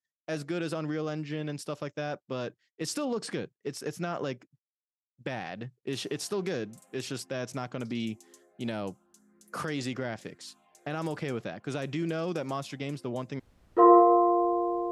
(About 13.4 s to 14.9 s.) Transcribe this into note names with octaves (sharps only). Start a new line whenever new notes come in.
F4 A#4 F5 C6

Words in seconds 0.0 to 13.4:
as good as Unreal Engine and stuff like that, but it still looks good. It's it's not like bad. It's it's still good. It's just that it's not going to be, you know, crazy graphics. And I'm okay with that because I do know that Monster Games, the one thing